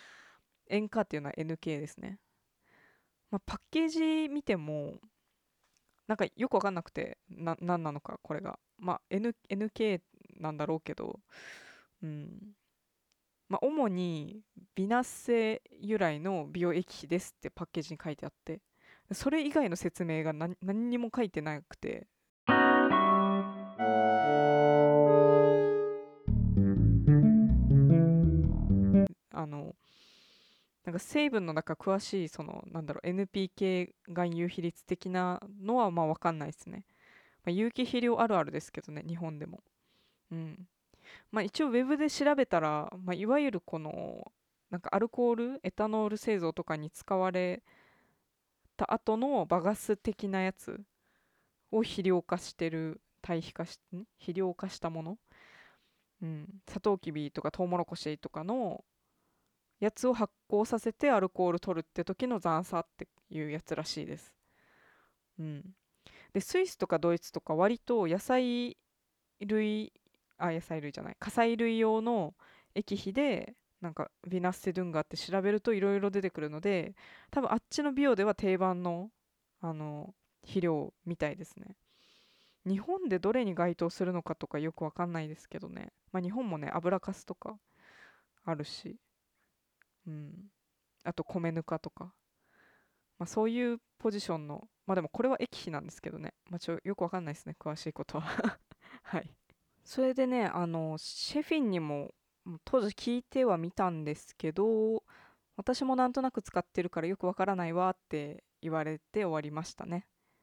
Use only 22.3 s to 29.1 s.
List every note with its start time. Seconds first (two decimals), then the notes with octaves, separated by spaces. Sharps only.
22.49 B3 C#4 D#4 F#4
22.90 G3 E5 C#6
23.79 A2 A#3 E5 F#5
24.23 D3
25.06 G#4
26.28 D1
26.57 G2
26.76 A1
27.07 D3
27.23 A3
27.49 B1
27.70 C#3
27.90 E3
28.23 D#2
28.44 D#1
28.70 G2
28.93 G3